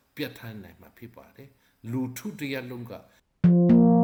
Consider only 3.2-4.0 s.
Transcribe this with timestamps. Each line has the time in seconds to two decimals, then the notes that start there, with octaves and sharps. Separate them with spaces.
3.44 F3
3.69 A#3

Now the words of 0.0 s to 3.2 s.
ပြတ်ထန်းနိုင်မှာဖြစ်ပါတယ်လူထုတရားလုံးက